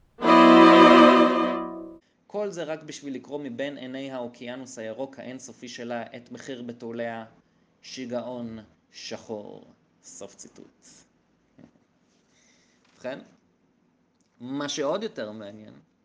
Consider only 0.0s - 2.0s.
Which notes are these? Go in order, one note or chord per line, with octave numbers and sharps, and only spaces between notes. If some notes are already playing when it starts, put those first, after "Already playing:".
F#3 B3 E4 C5 D5 D#5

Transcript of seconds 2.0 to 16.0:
כל זה רק בשביל לקרוא מבין עיני האוקיינוס הירוק האינסופי שלה את מחיר בתוליה, שיגעון שחור. סוף ציטוט. ובכן, מה שעוד יותר מעניין,